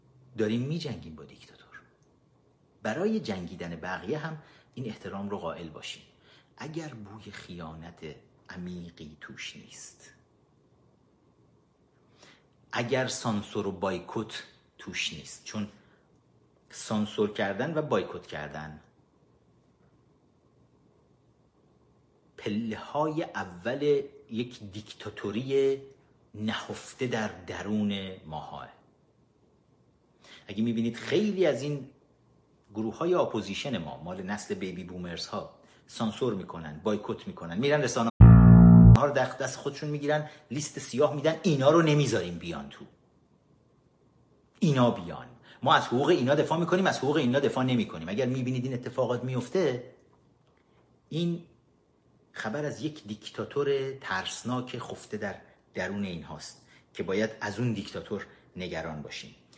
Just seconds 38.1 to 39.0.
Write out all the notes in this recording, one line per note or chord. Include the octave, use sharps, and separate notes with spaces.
A#1